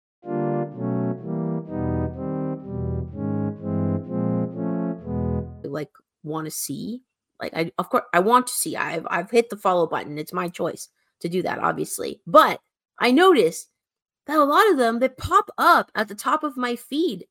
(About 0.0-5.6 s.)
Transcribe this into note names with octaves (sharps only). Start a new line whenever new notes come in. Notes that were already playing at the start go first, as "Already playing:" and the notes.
D3 G3 A#3 D4 F4
B2 F#3 A3 C#4
E3 G3 A#3
E2 B2 G3 B3 D#4
D#3 G3 C4
E2 B2 G3
G#2 D#3 G#3 C#4
G2 E3 G#3 C4
A#2 F3 G#3 C4
F3 A3 C#4
E2 B2 G#3 B3